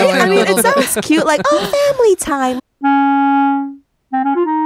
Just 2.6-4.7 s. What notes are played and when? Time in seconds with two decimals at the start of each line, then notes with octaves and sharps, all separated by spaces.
2.83 C#4
4.13 C4
4.24 C#4
4.35 F4
4.45 D#4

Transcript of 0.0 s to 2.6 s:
going. I a mean, it sounds cute. Like, oh, family time.